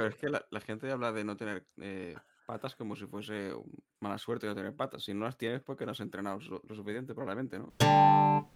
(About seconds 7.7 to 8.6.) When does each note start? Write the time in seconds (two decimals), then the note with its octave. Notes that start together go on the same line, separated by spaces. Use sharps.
7.80 D3 G3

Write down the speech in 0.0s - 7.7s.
Pero es que la, la gente habla de no tener eh, patas como si fuese mala suerte no tener patas. Si no las tienes, porque no has entrenado lo, lo suficiente, probablemente, ¿no?